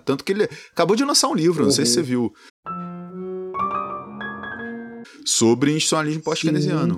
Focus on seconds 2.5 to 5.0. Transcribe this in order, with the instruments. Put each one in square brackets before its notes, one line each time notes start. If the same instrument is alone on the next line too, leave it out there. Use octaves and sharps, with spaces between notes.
[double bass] F3 [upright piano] E6
[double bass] F#3
[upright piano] C#6
[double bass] G3 [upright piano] D6
[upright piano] D6
D#6
D6
[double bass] G#3
[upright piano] G#6
G#6
[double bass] A#3 [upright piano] G6
[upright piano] G#6